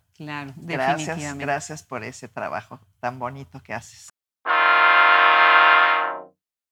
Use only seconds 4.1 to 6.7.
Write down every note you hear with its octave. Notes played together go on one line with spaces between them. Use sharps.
F#2 D#3 C4 F4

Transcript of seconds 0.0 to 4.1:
Claro, gracias, gracias por ese trabajo tan bonito que haces.